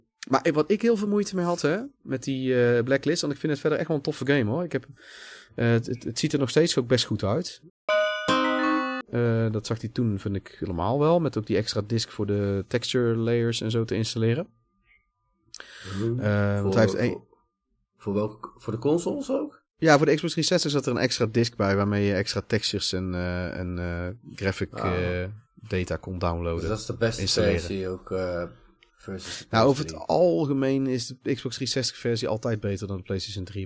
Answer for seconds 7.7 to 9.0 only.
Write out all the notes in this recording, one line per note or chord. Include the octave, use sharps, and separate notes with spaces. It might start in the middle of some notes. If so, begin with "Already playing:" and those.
D#5 D#6 F#6 D7 F#7
C4 D#4 C#6
B6
C#6 A6